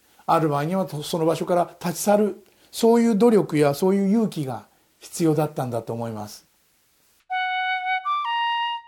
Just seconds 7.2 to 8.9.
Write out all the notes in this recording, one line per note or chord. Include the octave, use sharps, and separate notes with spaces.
F#5
D6
A#5